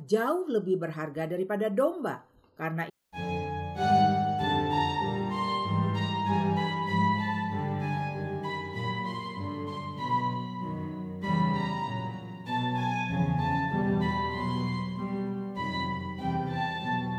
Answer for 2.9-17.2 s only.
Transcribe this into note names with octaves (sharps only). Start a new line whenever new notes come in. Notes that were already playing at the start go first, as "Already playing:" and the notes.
F2 D3 F3 G#5
G#2 D#3 G3 F#5
F2 D3 G3 A5
A#5
A#2 G3
C6
G#2 E3 G3
A#5
G2 E3 G3 G#5
B5
G#2 F3 B5
A5
G2 D3 G3
G#5
F#2 D#3 G3
B5
A#2 F#3 B5
C6
G2 D3 F#3
C6
B2 F#3 B5
F#2 D#3 F#3
E2 C#3 E3 G3 B5
A#5
A#2 F#3
B2 F#3 A5
G#5
E2 C#3 F3
A5
E2 B2 G3
B5
B2 F#3 C6
B2 G3
F2 C3 D#3 F#3 B5
E2 C3 E3 G3 G5
A5
B2 F#3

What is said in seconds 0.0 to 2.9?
jauh lebih berharga daripada domba? Karena